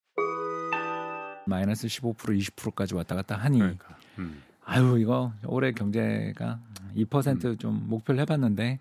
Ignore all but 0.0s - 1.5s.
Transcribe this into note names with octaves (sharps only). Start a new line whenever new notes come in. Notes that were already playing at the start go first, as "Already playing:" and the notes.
E3 G#4 B4 D#6
D4 G4 A5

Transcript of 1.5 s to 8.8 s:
마이너스 15% 20%까지 왔다 갔다 하니 그러니까. 음. 아유 이거 올해 경제가 2%좀 목표를 해봤는데